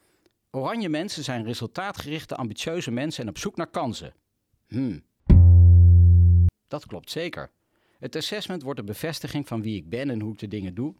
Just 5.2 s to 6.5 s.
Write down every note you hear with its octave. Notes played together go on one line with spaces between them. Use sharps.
F2